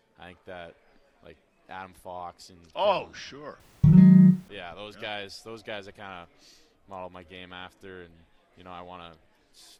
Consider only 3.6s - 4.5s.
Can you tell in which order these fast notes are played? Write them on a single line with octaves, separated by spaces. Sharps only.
D#3 E3 F#3 G#3